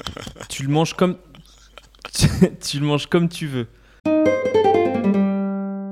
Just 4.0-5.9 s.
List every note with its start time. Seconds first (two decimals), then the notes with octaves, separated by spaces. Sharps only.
4.05 D#4
4.26 C5
4.45 C5
4.54 A4
4.64 G4
4.74 F4
4.85 C4
4.94 A#3
5.04 G3
5.14 G3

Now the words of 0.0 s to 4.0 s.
Tu le manges comme tu le manges comme tu veux.